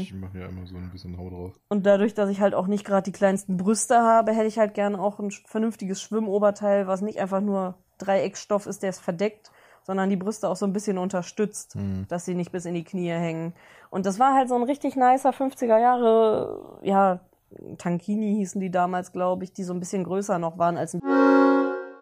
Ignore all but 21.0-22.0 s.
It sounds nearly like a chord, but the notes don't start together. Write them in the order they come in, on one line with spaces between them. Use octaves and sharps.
C#4 F#4 A#4 C5